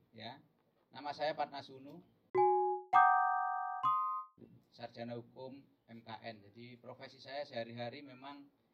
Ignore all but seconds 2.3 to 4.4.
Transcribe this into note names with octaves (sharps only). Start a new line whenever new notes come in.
F#4 G#5
F#5 G5 A#5 D6 D#6 G6
C6 D#6